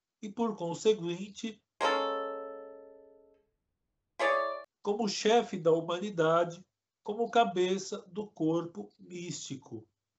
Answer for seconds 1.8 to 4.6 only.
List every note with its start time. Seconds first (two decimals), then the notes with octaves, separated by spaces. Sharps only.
1.81 G#3 A#3 C#4 A4
4.19 E4 G#4 C#5 D5